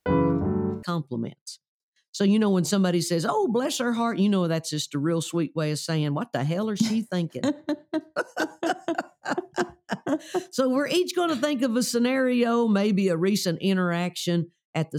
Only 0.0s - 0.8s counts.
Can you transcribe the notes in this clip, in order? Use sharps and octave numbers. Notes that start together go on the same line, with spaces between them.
F#2 C#3 E3 B4
G2 D3 F#3 A3